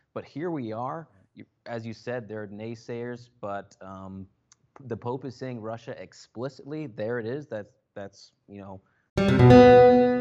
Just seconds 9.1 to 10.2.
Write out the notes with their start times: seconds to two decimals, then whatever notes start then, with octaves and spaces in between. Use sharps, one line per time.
9.18 G3
9.28 C3
9.39 B2
9.50 B3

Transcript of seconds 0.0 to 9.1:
But here we are. As you said, there are naysayers, but um, the Pope is saying Russia explicitly. There it is. That's that's you know